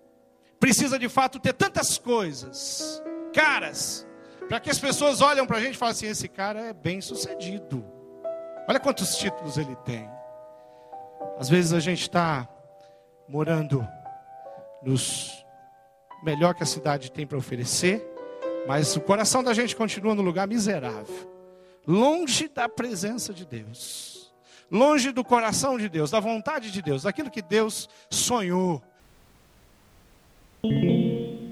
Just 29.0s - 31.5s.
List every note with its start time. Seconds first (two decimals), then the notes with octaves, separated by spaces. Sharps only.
30.64 A3
30.70 C#3
30.76 A3
30.83 F3
30.89 A#3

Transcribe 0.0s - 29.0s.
precisa de fato ter tantas coisas, caras, para que as pessoas olham para a gente e falem assim: esse cara é bem sucedido. Olha quantos títulos ele tem. Às vezes a gente está morando nos melhor que a cidade tem para oferecer, mas o coração da gente continua no lugar miserável, longe da presença de Deus, longe do coração de Deus, da vontade de Deus, daquilo que Deus sonhou